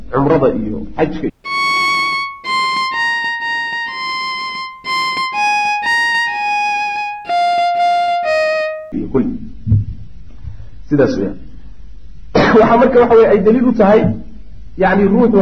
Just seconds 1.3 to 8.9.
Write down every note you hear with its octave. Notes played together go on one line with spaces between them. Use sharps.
C#6
C6
A#5
A#5
C6
C6
G#5
A#5
G#5
F5
F5
D#5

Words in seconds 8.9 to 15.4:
iyo kulli sidaas weyaan waxaa marka waxa weye ay daliil u tahay yani ruuxu